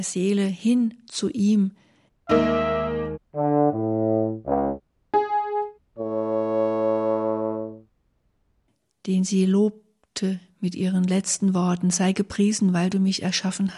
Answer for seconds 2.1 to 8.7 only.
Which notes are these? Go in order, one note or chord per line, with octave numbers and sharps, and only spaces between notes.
D#2 G#3 A#3 D#4 A#4 E5
D3
A2
C#2
G#4
A2 C#5